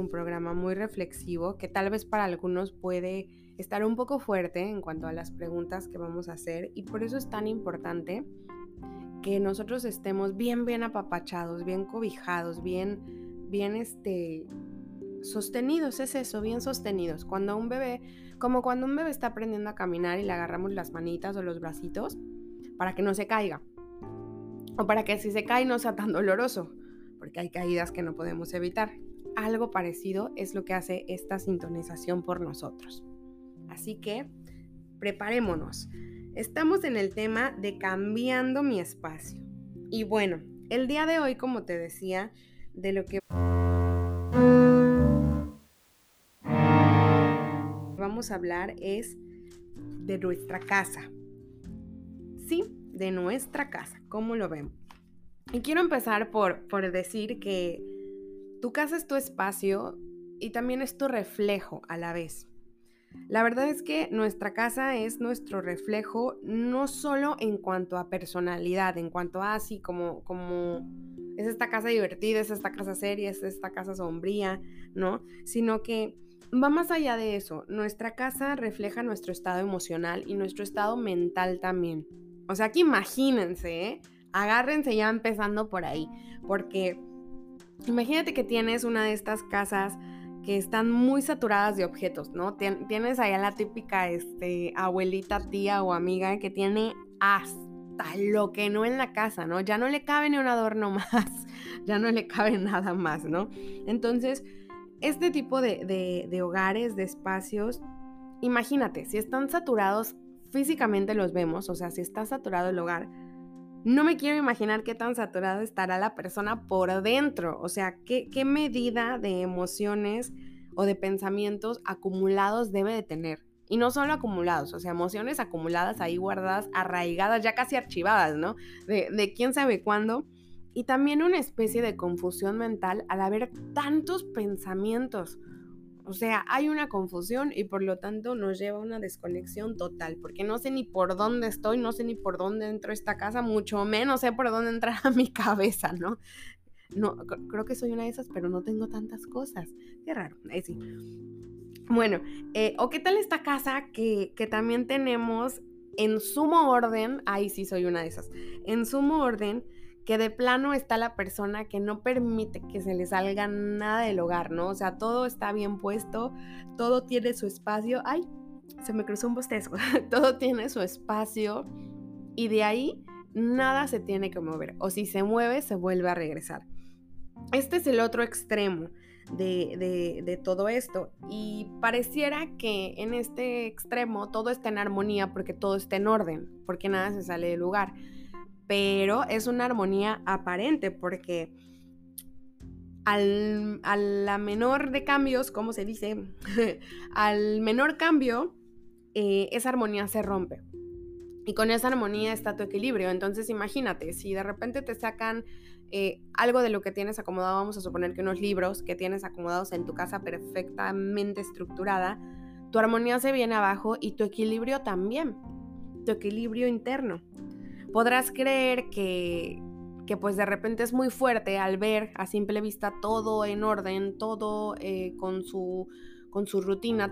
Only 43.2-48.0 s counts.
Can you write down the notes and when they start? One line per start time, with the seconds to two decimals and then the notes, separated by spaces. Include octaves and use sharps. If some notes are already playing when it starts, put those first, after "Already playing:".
43.32 F2
44.32 D#3 B3
44.97 D2
46.45 G#2 D3 D#3 A#3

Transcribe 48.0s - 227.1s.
vamos a hablar es de nuestra casa. Sí, de nuestra casa. ¿Cómo lo vemos? Y quiero empezar por, por decir que tu casa es tu espacio y también es tu reflejo a la vez. La verdad es que nuestra casa es nuestro reflejo no solo en cuanto a personalidad, en cuanto a así como, como es esta casa divertida, es esta casa seria, es esta casa sombría, ¿no? Sino que va más allá de eso. Nuestra casa refleja nuestro estado emocional y nuestro estado mental también. O sea que imagínense, ¿eh? agárrense ya empezando por ahí, porque imagínate que tienes una de estas casas que están muy saturadas de objetos, ¿no? Tienes allá la típica este, abuelita, tía o amiga que tiene hasta lo que no en la casa, ¿no? Ya no le cabe ni un adorno más, ya no le cabe nada más, ¿no? Entonces, este tipo de, de hogares, de espacios, imagínate, si están saturados, físicamente los vemos, o sea, si está saturado el hogar, no me quiero imaginar qué tan saturada estará la persona por dentro. O sea, qué, qué medida de emociones o de pensamientos acumulados debe de tener. Y no solo acumulados, o sea, emociones acumuladas ahí guardadas, arraigadas, ya casi archivadas, ¿no? De, de quién sabe cuándo. Y también una especie de confusión mental al haber tantos pensamientos. O sea, hay una confusión y por lo tanto nos lleva a una desconexión total, porque no sé ni por dónde estoy, no sé ni por dónde entro a esta casa, mucho menos sé por dónde entrar a mi cabeza, ¿no? No, creo que soy una de esas, pero no tengo tantas cosas. Qué raro, ahí sí. Bueno, eh, o qué tal esta casa que, que también tenemos en sumo orden, ahí sí soy una de esas, en sumo orden, que de plano está la persona que no permite que se le salga nada del hogar, ¿no? O sea, todo está bien puesto, todo tiene su espacio. Ay, se me cruzó un bostezo. todo tiene su espacio y de ahí nada se tiene que mover. O si se mueve, se vuelve a regresar. Este es el otro extremo de, de, de, todo esto. Y pareciera que en este extremo todo está en armonía porque todo está en orden, porque nada se sale del lugar pero es una armonía aparente porque al, menor de cambios, ¿cómo se dice? al menor cambio, eh, esa armonía se rompe. Y con esa armonía está tu equilibrio. Entonces imagínate, si de repente te sacan eh, algo de lo que tienes acomodado, vamos a suponer que unos libros que tienes acomodados en tu casa perfectamente estructurada, tu armonía se viene abajo y tu equilibrio también, tu equilibrio interno podrás creer que, que pues de repente es muy fuerte al ver a simple vista todo en orden, todo eh, con, su, con su rutina,